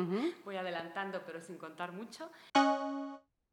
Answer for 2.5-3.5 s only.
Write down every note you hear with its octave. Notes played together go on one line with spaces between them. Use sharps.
C#4 D#5 C#6 F#6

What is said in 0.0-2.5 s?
Voy adelantando, pero sin contar mucho.